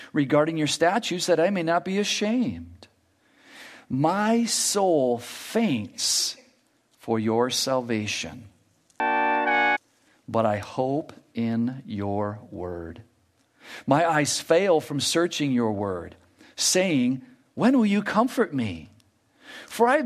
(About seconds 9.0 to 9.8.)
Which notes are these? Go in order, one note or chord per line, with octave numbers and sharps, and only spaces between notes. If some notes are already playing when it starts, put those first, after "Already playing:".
Already playing: A#3 D4 F#4 G5 A5
F#5 G#5